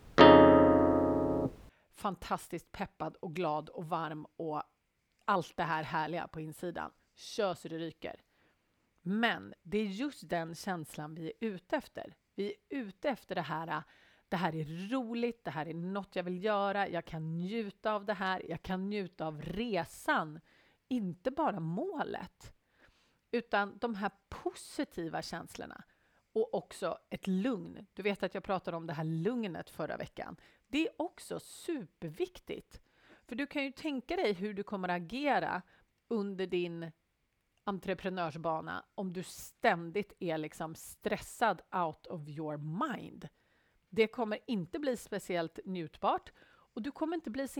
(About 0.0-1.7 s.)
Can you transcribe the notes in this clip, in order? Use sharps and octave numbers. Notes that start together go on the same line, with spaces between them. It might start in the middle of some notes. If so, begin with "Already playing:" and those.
F2 C#3 D#4